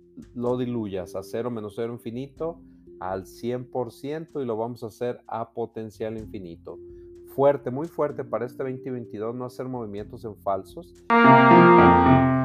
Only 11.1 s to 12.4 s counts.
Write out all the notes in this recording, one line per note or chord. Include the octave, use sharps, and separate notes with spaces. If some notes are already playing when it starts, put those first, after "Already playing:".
Already playing: A#3
C3
F3
F2
C3